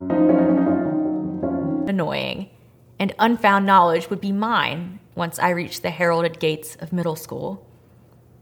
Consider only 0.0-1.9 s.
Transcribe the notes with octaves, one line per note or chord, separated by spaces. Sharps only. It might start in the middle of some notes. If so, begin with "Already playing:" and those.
Already playing: F#2
F3 D#4
F#3 C#4 F4
D#4
F#2 C#4
D#4
F#2 C#4 F4
D#3 D#4
F#3
F2
F2 C#4 F4
D#3